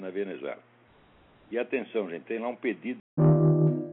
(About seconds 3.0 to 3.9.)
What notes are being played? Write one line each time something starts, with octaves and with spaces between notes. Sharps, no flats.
D#3 B3 D#4 F4 G4 D5